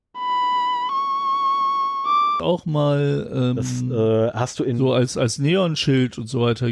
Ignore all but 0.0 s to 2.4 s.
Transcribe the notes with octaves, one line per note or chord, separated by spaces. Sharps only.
B5
C#6
D6